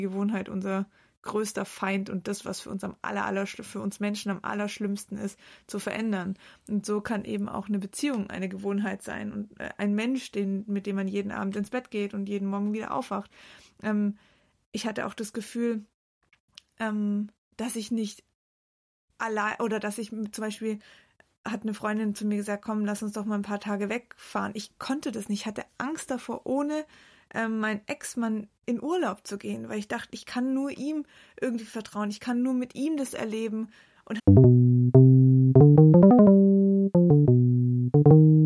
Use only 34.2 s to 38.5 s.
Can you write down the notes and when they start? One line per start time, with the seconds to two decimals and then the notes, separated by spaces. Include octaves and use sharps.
34.27 G2
34.37 C3
34.44 B2
34.95 C3
35.55 C3
35.61 D3
35.78 D#3
35.94 F3
36.03 G3
36.11 B3
36.19 G#3
36.27 G3
36.95 F3
37.10 D3
37.28 B2
37.94 D3
38.06 D3
38.11 D#3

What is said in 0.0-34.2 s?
Gewohnheit unser größter Feind und das, was für uns am aller, aller für uns Menschen am allerschlimmsten ist, zu verändern. Und so kann eben auch eine Beziehung eine Gewohnheit sein und äh, ein Mensch, den, mit dem man jeden Abend ins Bett geht und jeden Morgen wieder aufwacht. Ähm, ich hatte auch das Gefühl, ähm, dass ich nicht allein oder dass ich zum Beispiel hat eine Freundin zu mir gesagt, komm, lass uns doch mal ein paar Tage wegfahren. Ich konnte das nicht, ich hatte Angst davor, ohne ähm, mein Ex-Mann in Urlaub zu gehen, weil ich dachte, ich kann nur ihm irgendwie vertrauen, ich kann nur mit ihm das erleben und